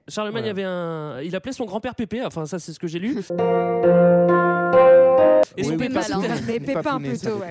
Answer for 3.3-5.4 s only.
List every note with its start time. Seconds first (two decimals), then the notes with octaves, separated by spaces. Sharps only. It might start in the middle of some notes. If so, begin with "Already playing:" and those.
Already playing: F3
3.38 A#3
3.83 F3
4.28 F4
4.73 C4
5.18 D#4